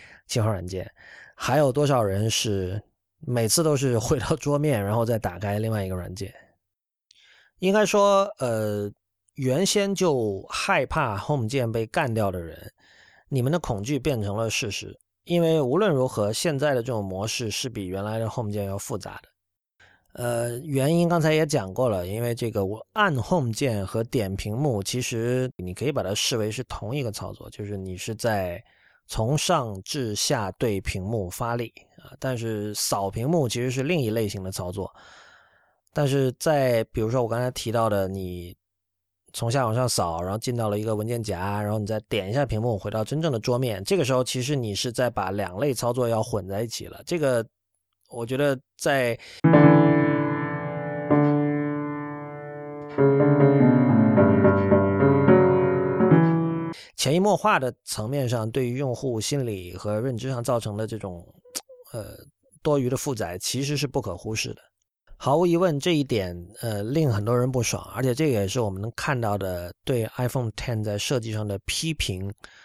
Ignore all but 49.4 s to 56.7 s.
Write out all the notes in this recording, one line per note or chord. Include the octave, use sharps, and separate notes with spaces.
E3
D3
E3
D3
C#3
D3
C#3
B2
A2
G2
G2
G2
C#3
F#3
F#3
E3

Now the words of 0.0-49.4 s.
切换软件，还有多少人是每次都是回到桌面，然后再打开另外一个软件。应该说，呃，原先就害怕 Home 键被干掉的人，你们的恐惧变成了事实。因为无论如何，现在的这种模式是比原来的 Home 键要复杂的。呃，原因刚才也讲过了，因为这个我按 Home 键和点屏幕，其实你可以把它视为是同一个操作，就是你是在 从上至下对屏幕发力啊。但是扫屏幕其实是另一类型的操作。但是在比如说我刚才提到的，你从下往上扫，然后进到了一个文件夹，然后你再点一下屏幕，回到真正的桌面，这个时候其实你是在把两类操作要混在一起了。这个我觉得在